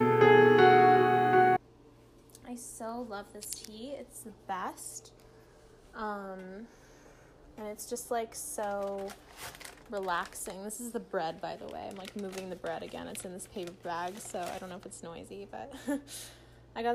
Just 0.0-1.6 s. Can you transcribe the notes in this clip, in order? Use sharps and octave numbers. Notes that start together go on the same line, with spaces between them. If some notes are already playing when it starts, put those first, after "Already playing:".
Already playing: B2 G#4 A4
G#4
F#4
F#4
F#4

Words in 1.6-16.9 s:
I so love this tea. It's the best. Um, and it's just like so relaxing. This is the bread, by the way. I'm like moving the bread again. It's in this paper bag, so I don't know if it's noisy, but I got